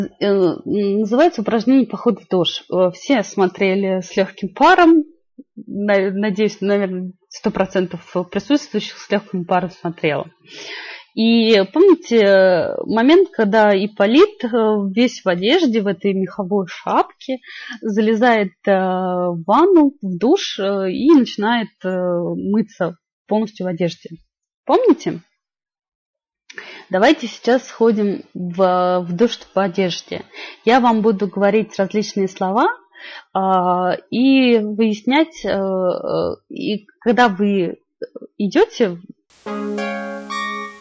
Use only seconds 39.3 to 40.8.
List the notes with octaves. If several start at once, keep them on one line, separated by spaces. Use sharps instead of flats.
G#3 C#4 G#4
C#5 F5 G5
C#6 D6 A#6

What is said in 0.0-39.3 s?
э, называется упражнение «Поход в душ». Э, все смотрели с легким паром. Надеюсь, наверное, сто процентов присутствующих с легким паром смотрела. И помните момент, когда Ипполит весь в одежде, в этой меховой шапке, залезает в ванну, в душ и начинает мыться полностью в одежде. Помните? Давайте сейчас сходим в, в душ в одежде. Я вам буду говорить различные слова а, и выяснять, и когда вы идете,